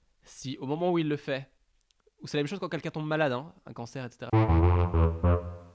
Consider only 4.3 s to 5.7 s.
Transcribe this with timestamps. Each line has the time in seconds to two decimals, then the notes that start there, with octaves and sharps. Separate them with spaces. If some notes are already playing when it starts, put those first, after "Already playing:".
4.33 A2
4.48 E2
4.63 F2
4.93 E2
5.23 F2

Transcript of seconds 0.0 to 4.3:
Si au moment où il le fait, ou c'est la même chose quand quelqu'un tombe malade, hein, un cancer, etc.